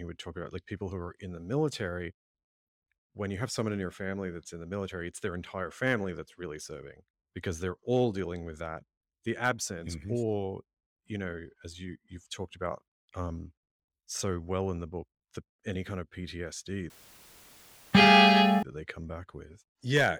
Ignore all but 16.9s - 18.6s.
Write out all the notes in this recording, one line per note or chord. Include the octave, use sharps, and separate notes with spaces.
G3 A3 G4 G#4 F5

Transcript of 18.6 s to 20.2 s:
that they come back with Yeah,